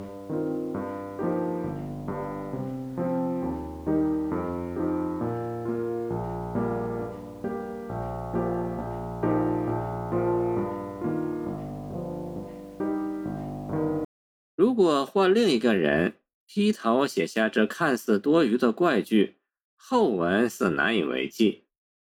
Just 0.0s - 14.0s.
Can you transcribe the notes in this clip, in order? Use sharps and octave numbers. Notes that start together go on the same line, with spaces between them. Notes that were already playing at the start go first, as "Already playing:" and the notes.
Already playing: G2
D#3 C4 F4
G2
F3 A#3 D#4 G4
G1
G2 G3
C3
F3 C4 F4
D#2
D#3 G3 D#4 G4
F2
F3 D#4 G4
A#2
A#3 F4
A#1
A#2 G3 A#3
G2
G3 A#3 G4
A#1
A#2 F3 A#3 G4
A#1
A#2 F3 D#4 G4
A#1
A#2 F3 A#3 F4
G2
D#3 A#3 F4
G1
G2 F3
G2
G3 D#4 G4
G1
G2 D#3